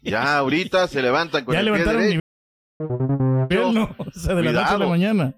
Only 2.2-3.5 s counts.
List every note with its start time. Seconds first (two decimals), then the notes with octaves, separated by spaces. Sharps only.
2.80 D#3
2.90 B2
3.00 C3
3.09 C#3
3.20 C3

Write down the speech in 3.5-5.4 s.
nivel, ¿no? O sea, de la noche a la mañana.